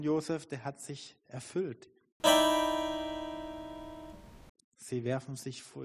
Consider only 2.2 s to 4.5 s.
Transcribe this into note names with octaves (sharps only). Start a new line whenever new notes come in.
D#4 E4 D5 G5 B5